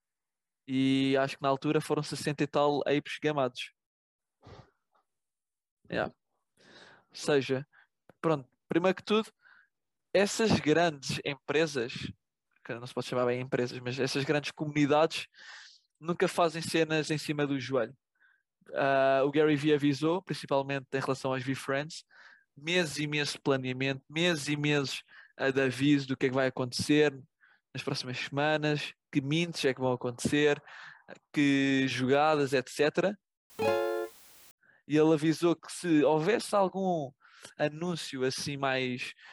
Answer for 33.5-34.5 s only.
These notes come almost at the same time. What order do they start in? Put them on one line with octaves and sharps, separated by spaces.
A4 G#5 C#5 F4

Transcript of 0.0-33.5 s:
E acho que na altura foram 60 e tal apes gamados. Yeah. Ou seja, pronto, primeiro que tudo, essas grandes empresas, que não se pode chamar bem empresas, mas essas grandes comunidades nunca fazem cenas em cima do joelho. Uh, o Gary Vee avisou, principalmente em relação aos V-Friends, meses e meses de planeamento, meses e meses uh, de aviso do que é que vai acontecer nas próximas semanas, que mints é que vão acontecer, que jogadas, etc.